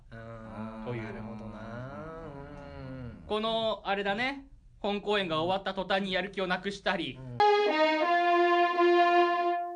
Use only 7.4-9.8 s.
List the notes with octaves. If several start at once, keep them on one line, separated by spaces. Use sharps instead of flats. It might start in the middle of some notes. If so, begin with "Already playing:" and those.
Already playing: G#4
D#4
F4
F4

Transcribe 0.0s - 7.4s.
うんという。なるほどなうんこのあれだね。本公演が終わった途端にやる気をなくしたり